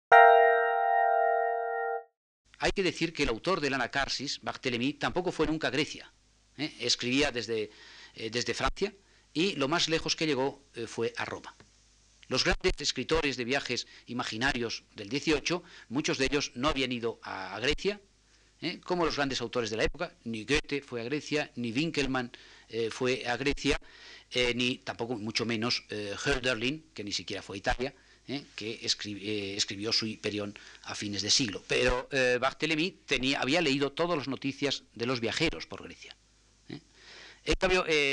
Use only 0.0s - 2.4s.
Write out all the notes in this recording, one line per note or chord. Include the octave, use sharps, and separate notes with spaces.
A#4 E5 F5 G5 F6 A#6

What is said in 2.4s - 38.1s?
hay que decir que el autor del Anacarsis, Barthélemy, tampoco fue nunca a Grecia. Escribía desde, desde, Francia y lo más lejos que llegó fue a Roma. Los grandes escritores de viajes imaginarios del 18, muchos de ellos no habían ido a, Grecia, como los grandes autores de la época, ni Goethe fue a Grecia, ni Winkelmann fue a Grecia, ni tampoco mucho menos Hölderlin, que ni siquiera fue a Italia, ¿eh? que eh, escribió su Hiperión a fines de siglo. Pero eh, Barthélemy había leído todas las noticias de los viajeros por Grecia. En cambio,